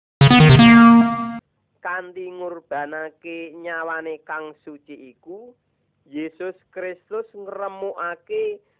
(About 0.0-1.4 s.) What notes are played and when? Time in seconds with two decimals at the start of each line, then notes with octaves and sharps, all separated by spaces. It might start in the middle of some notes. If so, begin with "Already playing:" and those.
0.21 C#3
0.31 B3
0.40 D#3
0.50 C3
0.59 A#3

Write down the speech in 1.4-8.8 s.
kanthi ngurbanake nyawane kang suci iku Yesus Kristus ngremukake